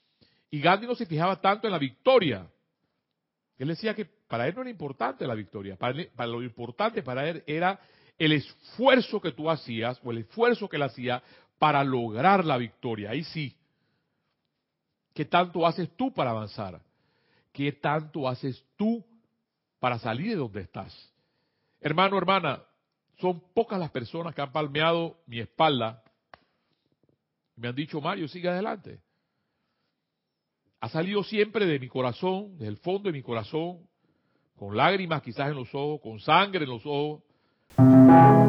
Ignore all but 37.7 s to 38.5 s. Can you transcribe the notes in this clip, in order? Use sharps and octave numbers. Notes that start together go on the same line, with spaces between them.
C3
C3
E3
G#3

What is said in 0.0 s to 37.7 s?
y Gandhi no se fijaba tanto en la victoria. Él decía que para él no era importante la victoria, para, para lo importante para él era el esfuerzo que tú hacías o el esfuerzo que él hacía para lograr la victoria. Ahí sí. ¿Qué tanto haces tú para avanzar? ¿Qué tanto haces tú para salir de donde estás. Hermano, hermana, son pocas las personas que han palmeado mi espalda. Me han dicho, Mario, sigue adelante. Ha salido siempre de mi corazón, del fondo de mi corazón, con lágrimas quizás en los ojos, con sangre en los ojos,